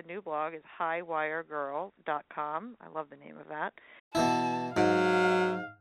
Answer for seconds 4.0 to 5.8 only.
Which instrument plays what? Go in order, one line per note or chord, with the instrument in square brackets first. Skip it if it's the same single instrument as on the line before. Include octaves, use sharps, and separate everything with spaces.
[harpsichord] B2 E3 E4 [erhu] A5
[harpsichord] G#2 [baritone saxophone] F#3 [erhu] F5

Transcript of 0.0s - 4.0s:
The new blog is highwiregirl.com. I love the name of that.